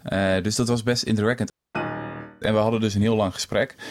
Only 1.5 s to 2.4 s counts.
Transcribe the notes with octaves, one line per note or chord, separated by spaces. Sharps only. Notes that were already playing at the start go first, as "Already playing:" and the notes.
D#1 B1 F#6 D#7